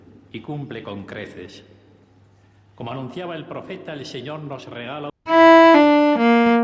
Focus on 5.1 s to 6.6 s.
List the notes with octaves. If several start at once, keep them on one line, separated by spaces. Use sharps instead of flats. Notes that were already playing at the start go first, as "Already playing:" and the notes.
E4
D4
A#3